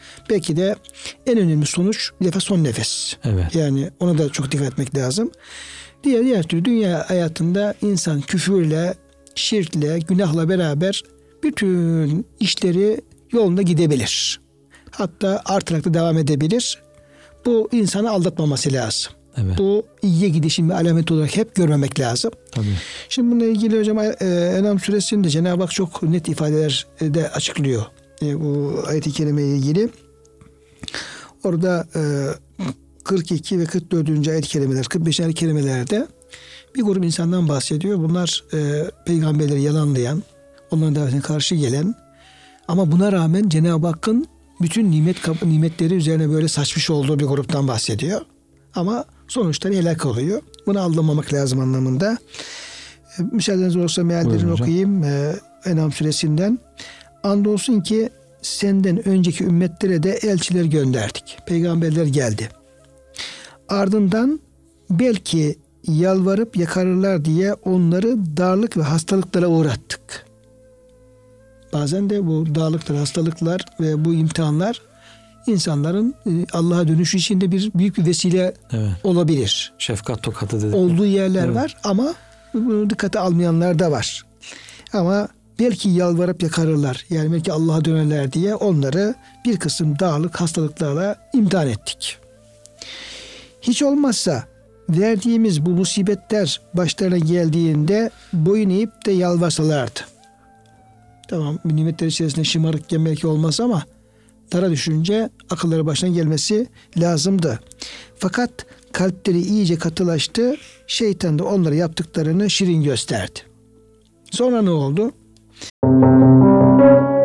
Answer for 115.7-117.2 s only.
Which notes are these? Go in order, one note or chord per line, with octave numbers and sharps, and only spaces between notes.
C3
C3
C3
G3
C3
C#4
C#4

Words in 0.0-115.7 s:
Belki de en önemli sonuç bir defa son nefes. Evet. Yani ona da çok dikkat etmek lazım. Diğer diğer türlü dünya hayatında insan küfürle, şirkle, günahla beraber bütün işleri yolunda gidebilir. Hatta artarak da devam edebilir. Bu insanı aldatmaması lazım. Evet. Bu iyiye gidişin bir alamet olarak hep görmemek lazım. Tabii. Şimdi bununla ilgili hocam e, Enam suresinde Cenab-ı Hak çok net ifadeler de açıklıyor. E, bu ayet-i kerime ile ilgili. Orada e, 42 ve 44. ayet-i kerimeler, 45. ayet-i kerimelerde bir grup insandan bahsediyor. Bunlar e, peygamberleri yalanlayan, onların davetine karşı gelen ama buna rağmen Cenab-ı Hakk'ın bütün nimet nimetleri üzerine böyle saçmış olduğu bir gruptan bahsediyor. Ama sonuçta helak oluyor. Bunu aldırmamak lazım anlamında. E, müsaadeniz olursa meallerini okuyayım. E, Enam suresinden. Andolsun ki senden önceki ümmetlere de elçiler gönderdik. Peygamberler geldi. Ardından belki yalvarıp yakarırlar diye onları darlık ve hastalıklara uğrattık. Bazen de bu darlıklar, hastalıklar ve bu imtihanlar insanların e, Allah'a dönüşü için de bir büyük bir vesile evet. olabilir. Şefkat tokatı dedi. Olduğu yerler evet. var ama bunu dikkate almayanlar da var. Ama belki yalvarıp yakarırlar. Yani belki Allah'a dönerler diye onları bir kısım dağlık hastalıklarla imtihan ettik. Hiç olmazsa verdiğimiz bu musibetler başlarına geldiğinde boyun eğip de yalvarsalardı. Tamam nimetler içerisinde şımarıkken belki olmaz ama dara düşünce akılları başına gelmesi lazımdı. Fakat kalpleri iyice katılaştı. Şeytan da onlara yaptıklarını şirin gösterdi. Sonra ne oldu?